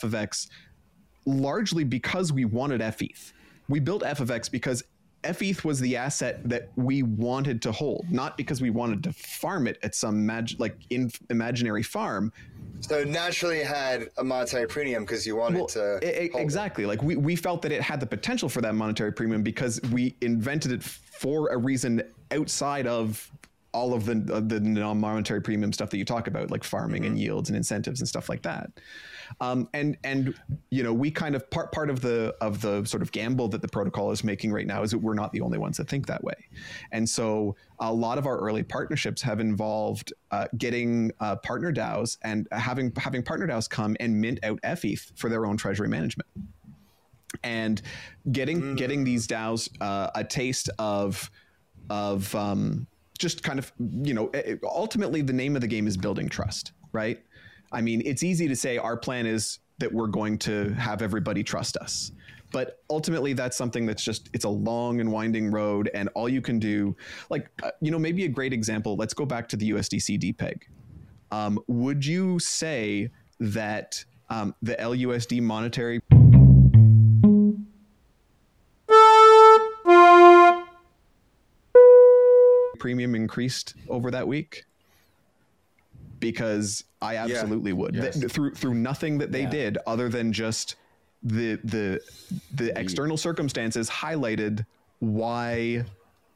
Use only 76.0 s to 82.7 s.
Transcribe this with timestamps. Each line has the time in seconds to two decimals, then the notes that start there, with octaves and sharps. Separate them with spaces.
76.11 E2 A#2 C#3 E3
76.32 C2 C3 F#3
76.74 A2
77.24 G#3
78.91 A4
79.88 F4
81.75 B4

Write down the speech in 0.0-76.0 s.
of x largely because we wanted FETH. We built f of x because FETH was the asset that we wanted to hold, not because we wanted to farm it at some mag- like in imaginary farm. So naturally, had a monetary premium because you wanted well, to. It, exactly, it. like we we felt that it had the potential for that monetary premium because we invented it for a reason outside of all of the the non-monetary premium stuff that you talk about, like farming mm-hmm. and yields and incentives and stuff like that. Um, and and you know, we kind of part part of the of the sort of gamble that the protocol is making right now is that we're not the only ones that think that way. And so a lot of our early partnerships have involved uh, getting uh, partner DAOs and having having partner DAOs come and mint out FETH for their own treasury management and getting mm. getting these DAOs uh, a taste of of um, just kind of you know ultimately the name of the game is building trust right? I mean it's easy to say our plan is that we're going to have everybody trust us but ultimately that's something that's just it's a long and winding road and all you can do like uh, you know maybe a great example let's go back to the usdc depeg um, would you say that um, the lusd monetary